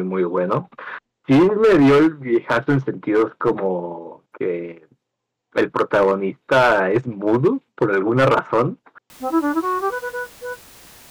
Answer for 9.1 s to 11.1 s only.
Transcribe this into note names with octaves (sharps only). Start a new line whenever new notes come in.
C4
E4
D4
E4
F#4
G4
B4
B4
B4
B4